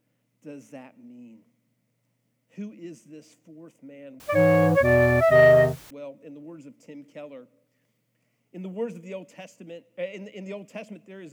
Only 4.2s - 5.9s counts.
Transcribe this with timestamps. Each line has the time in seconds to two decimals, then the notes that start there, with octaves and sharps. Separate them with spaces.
4.28 D5
4.34 G#2 E3 C#5
4.75 C#5
4.83 E2 B2 D5
5.21 E5
5.30 E2 C3 D#3 D#5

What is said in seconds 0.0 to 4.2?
does that mean? Who is this fourth man?